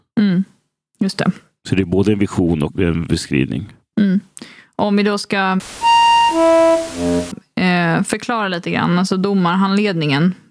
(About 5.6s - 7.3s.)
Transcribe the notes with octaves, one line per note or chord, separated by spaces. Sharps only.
A#5
E4
F2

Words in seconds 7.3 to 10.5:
eh, förklara lite grann, alltså domarhandledningen,